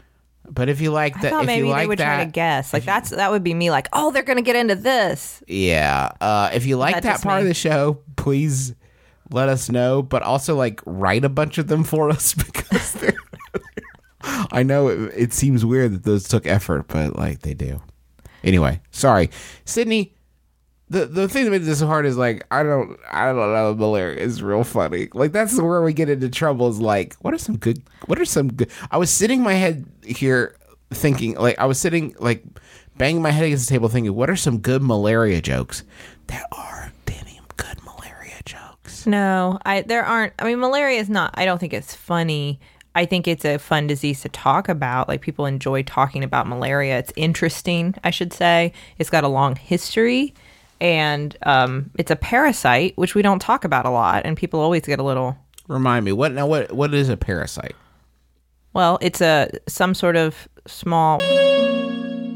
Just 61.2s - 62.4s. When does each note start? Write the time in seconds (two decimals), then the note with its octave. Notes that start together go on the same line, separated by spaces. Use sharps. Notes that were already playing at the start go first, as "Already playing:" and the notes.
Already playing: F3 C#5
61.30 C4
61.57 A#3